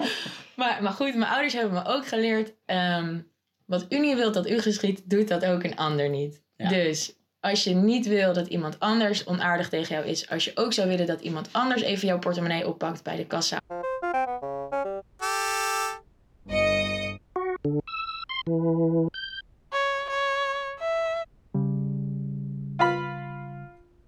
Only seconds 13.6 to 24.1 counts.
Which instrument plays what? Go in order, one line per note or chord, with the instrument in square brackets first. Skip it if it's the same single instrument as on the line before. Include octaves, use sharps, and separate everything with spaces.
[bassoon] F3
C5
F4
C4
B3
C#3
C#4
G3
[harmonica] G4 A4
[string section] G1 D#5 D#6 C#7
[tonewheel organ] F#4
D3
E6
C6
E3
G6
[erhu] C#5
C#5
E5
[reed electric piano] C#3 G3
[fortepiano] F4 F5 B5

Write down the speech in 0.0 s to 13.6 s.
maar, maar goed, mijn ouders hebben me ook geleerd... ehm, wat u niet wilt dat u geschiet, doet dat ook een ander niet. Ja. Dus als je niet wil dat iemand anders onaardig tegen jou is... als je ook zou willen dat iemand anders even jouw portemonnee oppakt bij de kassa...